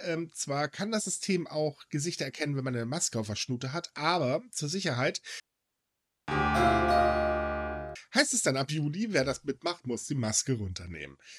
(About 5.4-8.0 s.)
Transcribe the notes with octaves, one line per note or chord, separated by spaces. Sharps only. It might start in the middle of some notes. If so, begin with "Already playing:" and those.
D2 G4
E4 F4 C5
F4 D#5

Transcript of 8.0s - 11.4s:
heißt es dann ab Juli, wer das mitmacht, muss die Maske runternehmen.